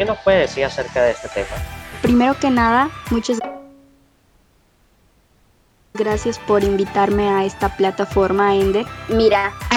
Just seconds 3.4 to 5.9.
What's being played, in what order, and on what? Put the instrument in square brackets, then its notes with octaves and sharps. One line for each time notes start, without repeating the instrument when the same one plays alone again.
[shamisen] C#4 F#5